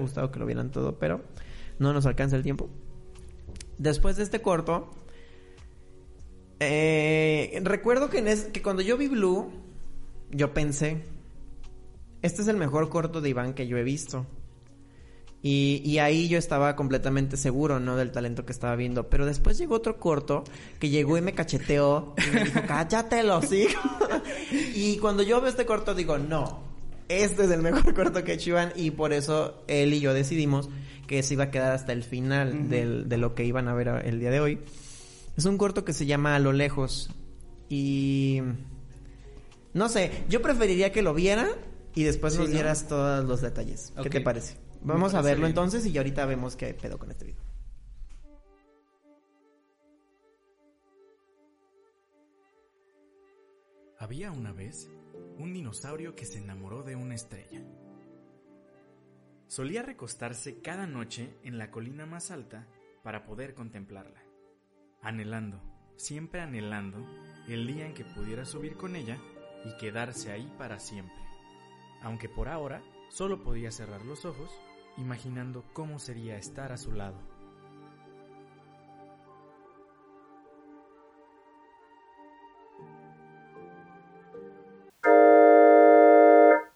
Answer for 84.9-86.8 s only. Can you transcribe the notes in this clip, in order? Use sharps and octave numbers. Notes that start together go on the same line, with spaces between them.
D#4 G#4 A#4 C5 D5 F5